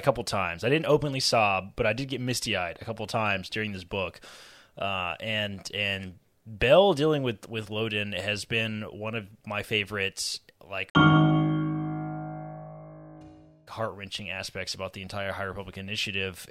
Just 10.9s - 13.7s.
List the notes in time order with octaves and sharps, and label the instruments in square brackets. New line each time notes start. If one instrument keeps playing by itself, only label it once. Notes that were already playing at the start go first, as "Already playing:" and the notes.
[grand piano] G#1 C#6 F6 G7